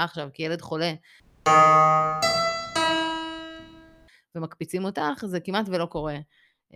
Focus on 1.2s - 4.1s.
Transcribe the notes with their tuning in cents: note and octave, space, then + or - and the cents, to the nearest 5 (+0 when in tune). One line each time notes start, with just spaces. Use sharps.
D#3 +5
E5 +20
E4 -35